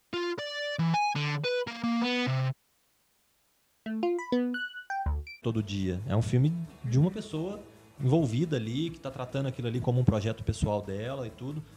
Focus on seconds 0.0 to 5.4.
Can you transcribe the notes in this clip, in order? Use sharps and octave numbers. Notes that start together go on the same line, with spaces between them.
F4
D5
E3
G#5
D3
B4
A#3
A#3
B3
C3
A3
F4
B5
B3
F#6
G5
D2
D7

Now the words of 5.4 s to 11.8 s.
todo dia. É um filme de uma pessoa envolvida ali, que está tratando aquilo ali como um projeto pessoal dela e tudo.